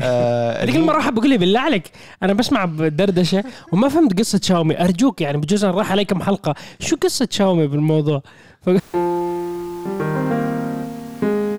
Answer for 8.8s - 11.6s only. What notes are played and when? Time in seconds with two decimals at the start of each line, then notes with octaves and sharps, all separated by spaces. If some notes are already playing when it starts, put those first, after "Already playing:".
8.94 F3
9.85 G3
10.00 D#3
10.15 C4
10.31 A#3
11.22 G#3